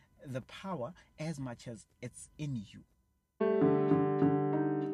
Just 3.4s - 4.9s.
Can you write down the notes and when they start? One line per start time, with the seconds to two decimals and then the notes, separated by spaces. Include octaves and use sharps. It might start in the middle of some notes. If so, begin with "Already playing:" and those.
Already playing: G3 A3
3.61 D3
3.91 D3
4.22 D3
4.53 D#4